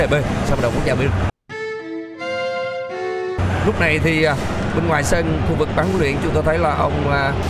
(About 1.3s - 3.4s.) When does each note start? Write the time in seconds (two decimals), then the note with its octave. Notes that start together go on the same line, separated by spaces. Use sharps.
1.50 A4
1.83 E4
2.17 C5 F5
2.90 F#4 A4